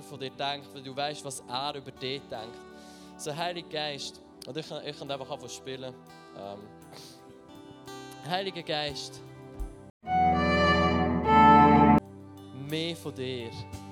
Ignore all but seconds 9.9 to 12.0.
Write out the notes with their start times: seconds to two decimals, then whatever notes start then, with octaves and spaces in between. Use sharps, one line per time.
10.07 E2 B2 F#3 F#5
10.37 D5
11.26 E2 D3 A3 A4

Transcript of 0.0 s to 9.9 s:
von dir denkt, weil du weißt, was er über dich denkt. So, Heiliger Geist, und ich, ich kann einfach anfangen spielen. Ähm, Heiliger Geist,